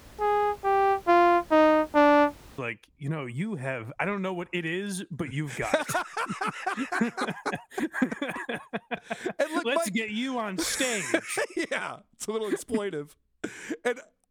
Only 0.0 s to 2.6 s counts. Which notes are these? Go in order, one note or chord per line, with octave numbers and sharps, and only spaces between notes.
G#4
G4
F4
D#4
D4